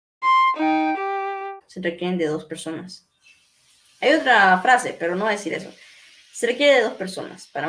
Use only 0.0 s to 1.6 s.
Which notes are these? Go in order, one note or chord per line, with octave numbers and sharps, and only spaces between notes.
C6
D#4 G5
G4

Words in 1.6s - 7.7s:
se requieren de dos personas. Hay otra frase, pero no voy a decir eso. Se requiere de dos personas para